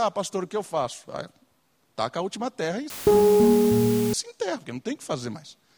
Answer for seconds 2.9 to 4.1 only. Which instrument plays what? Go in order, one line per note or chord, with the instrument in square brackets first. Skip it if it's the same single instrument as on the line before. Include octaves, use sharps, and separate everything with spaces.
[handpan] G3 G#4
A#3
A#2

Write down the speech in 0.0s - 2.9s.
ah, pastor, o que eu faço? Aí, taca a última terra e